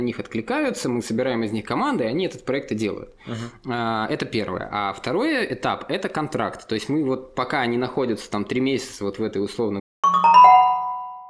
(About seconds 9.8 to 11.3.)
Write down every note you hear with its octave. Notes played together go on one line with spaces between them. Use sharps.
C#6
D#6
A#5
B5
F#5